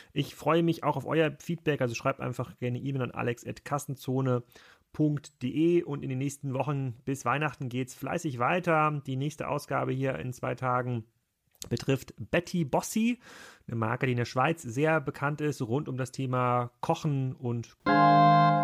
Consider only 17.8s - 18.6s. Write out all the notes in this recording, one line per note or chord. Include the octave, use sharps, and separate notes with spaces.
D#3 G#3 D4 C5 F5 G#5 C6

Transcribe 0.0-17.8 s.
Ich freue mich auch auf euer Feedback, also schreibt einfach gerne E-Mail an alex.kassenzone.com www.de und in den nächsten Wochen bis Weihnachten geht's fleißig weiter. Die nächste Ausgabe hier in zwei Tagen betrifft Betty Bossi, eine Marke, die in der Schweiz sehr bekannt ist, rund um das Thema Kochen und